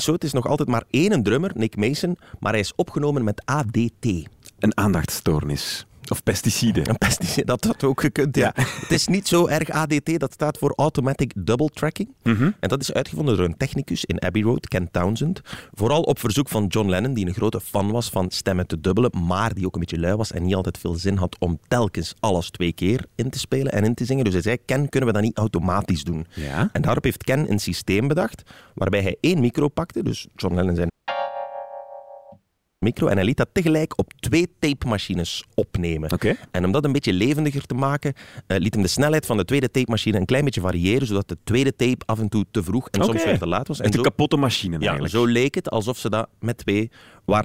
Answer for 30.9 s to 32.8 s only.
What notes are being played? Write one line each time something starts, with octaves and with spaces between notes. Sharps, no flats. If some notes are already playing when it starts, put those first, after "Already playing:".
C#5 D5 F5 G5 G#5 A#5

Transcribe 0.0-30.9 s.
zo. Het is nog altijd maar één drummer, Nick Mason, maar hij is opgenomen met ADT. Een aandachtstoornis. Of pesticiden. Een pesticide, dat had ook gekund, ja. Het is niet zo erg ADT, dat staat voor Automatic Double Tracking. En dat is uitgevonden door een technicus in Abbey Road, Ken Townsend. Vooral op verzoek van John Lennon, die een grote fan was van stemmen te dubbelen, maar die ook een beetje lui was en niet altijd veel zin had om telkens alles twee keer in te spelen en in te zingen. Dus hij zei, Ken, kunnen we dat niet automatisch doen? Ja. En daarop heeft Ken een systeem bedacht waarbij hij één micro pakte, dus John Lennon zijn